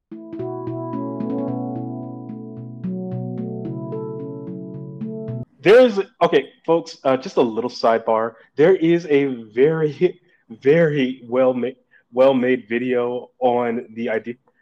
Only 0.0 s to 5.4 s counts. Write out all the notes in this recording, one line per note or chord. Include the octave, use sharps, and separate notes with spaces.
A3 E4
E4
B2 F#4
B2 E4
A3 C#4
A3 B3
C#4
B3
B2 C#4
B2 E4
B2
A3
B2
F#3
B2
A3
C#3 E4
A3 A4
C#3 C#4
F#3 E4
C#3
A3
B2